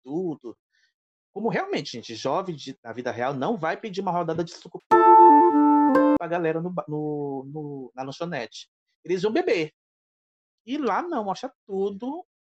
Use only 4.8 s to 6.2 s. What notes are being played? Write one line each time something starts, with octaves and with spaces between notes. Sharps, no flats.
F4 A4
F4
F4
D4
F4
D4
C4
D4 C5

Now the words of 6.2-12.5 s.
pra galera no, no, no- na lanchonete. Eles vão beber. E lá não, mostra tudo